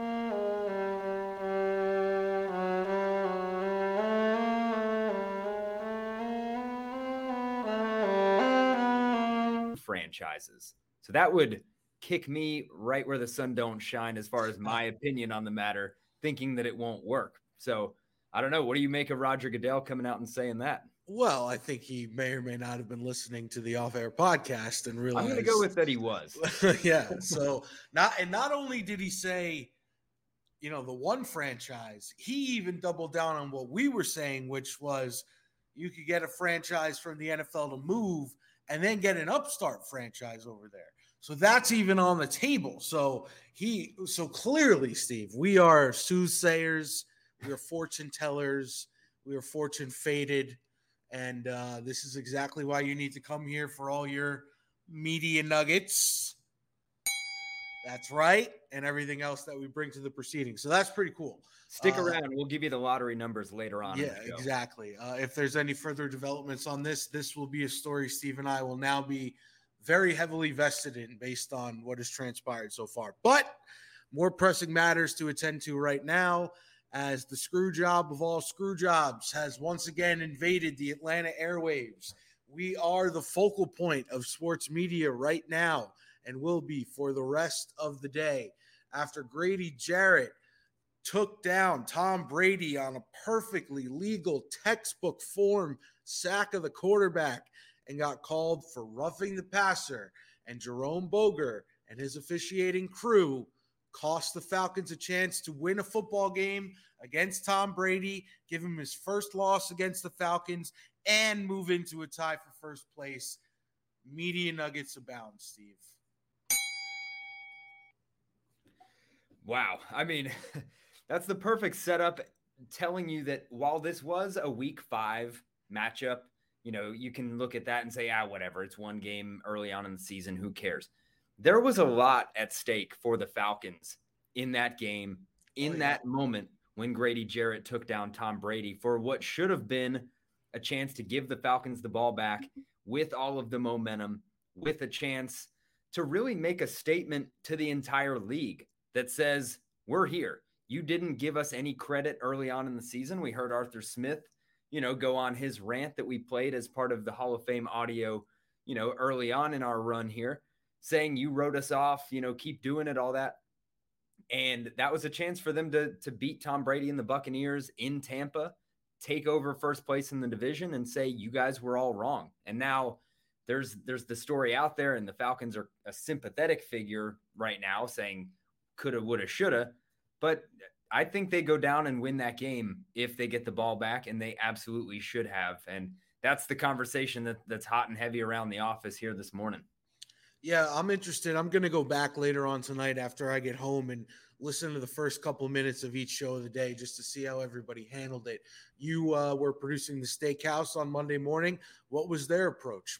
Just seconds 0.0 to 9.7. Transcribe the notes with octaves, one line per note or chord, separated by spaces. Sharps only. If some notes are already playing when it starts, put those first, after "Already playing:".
Already playing: A#3
G#3
G3
G3
G3
F#3
G3
F#3
G3
A3
A#3
A3
G3
G#3
A3
A#3
B3
C4
B3
A3
G3
C4
B3
A#3